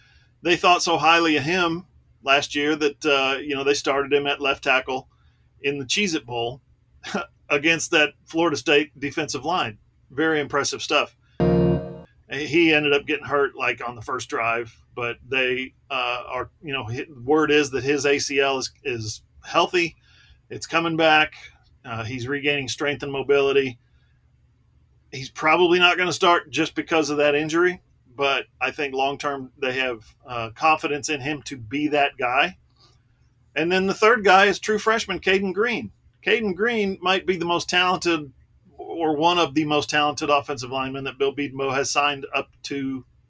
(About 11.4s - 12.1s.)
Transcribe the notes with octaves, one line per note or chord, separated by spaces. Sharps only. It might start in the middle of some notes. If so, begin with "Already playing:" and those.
Already playing: D#2 C#3 F3 A#3 D#4